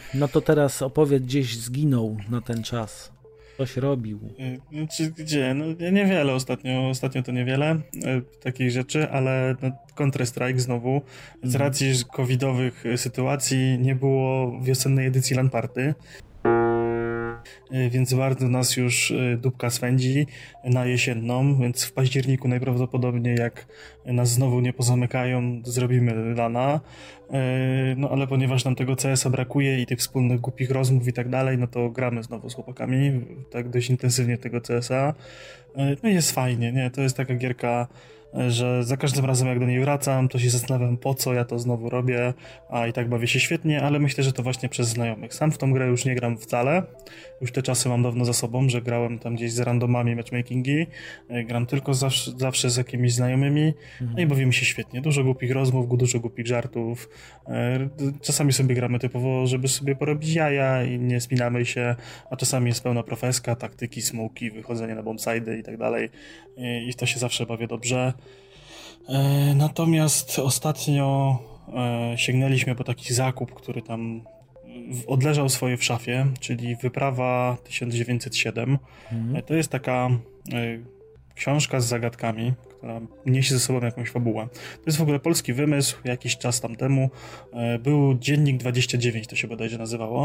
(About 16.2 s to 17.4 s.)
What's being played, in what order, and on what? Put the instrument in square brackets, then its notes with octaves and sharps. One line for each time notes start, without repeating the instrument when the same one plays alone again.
[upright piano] A#2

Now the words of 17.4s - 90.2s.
e, więc bardzo nas już dupka swędzi na jesienną, więc w październiku najprawdopodobniej jak nas znowu nie pozamykają, zrobimy lana. E, no ale ponieważ nam tego CS-a brakuje i tych wspólnych głupich rozmów i tak dalej, no to gramy znowu z chłopakami, tak dość intensywnie tego CS-a. No i jest fajnie, nie? To jest taka gierka że za każdym razem jak do niej wracam, to się zastanawiam po co ja to znowu robię, a i tak bawię się świetnie, ale myślę, że to właśnie przez znajomych. Sam w tą grę już nie gram wcale, już te czasy mam dawno za sobą, że grałem tam gdzieś z randomami matchmakingi, e, gram tylko zawsze, zawsze z jakimiś znajomymi, mhm. no i bawimy się świetnie. Dużo głupich rozmów, dużo głupich żartów. E, czasami sobie gramy typowo, żeby sobie porobić jaja i nie spinamy się, a czasami jest pełna profeska, taktyki, smoki, wychodzenie na bombside i tak dalej i to się zawsze bawię dobrze. E, natomiast ostatnio e, sięgnęliśmy po taki zakup, który tam odleżał swoje w szafie, czyli Wyprawa 1907. Mhm. E, to jest taka książka z zagadkami, która niesie ze sobą jakąś fabułę. To jest w ogóle polski wymysł, jakiś czas tam temu. Był Dziennik 29, to się bodajże nazywało.